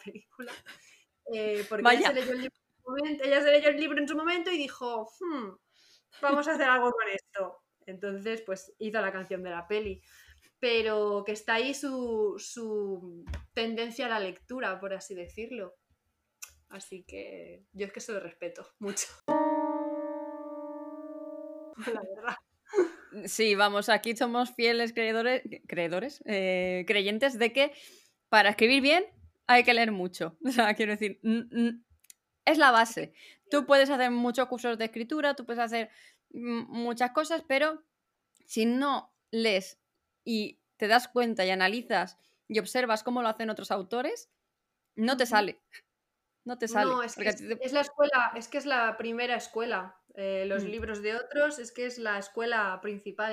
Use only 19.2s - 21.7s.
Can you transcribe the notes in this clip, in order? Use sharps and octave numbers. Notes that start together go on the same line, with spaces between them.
D4 D#4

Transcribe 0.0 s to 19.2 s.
película. Eh, porque ella se, leyó el libro en su momento y dijo, hmm, vamos a hacer algo con esto. Entonces, pues hizo la canción de la peli pero que está ahí su, tendencia a la lectura, por así decirlo. Así que yo es que se lo respeto mucho,